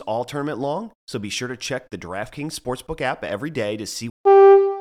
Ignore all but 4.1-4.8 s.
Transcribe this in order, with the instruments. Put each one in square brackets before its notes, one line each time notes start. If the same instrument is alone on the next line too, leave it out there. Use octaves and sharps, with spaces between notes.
[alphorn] G4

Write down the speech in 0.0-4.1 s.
all tournament long, so be sure to check the DraftKings Sportsbook app every day to see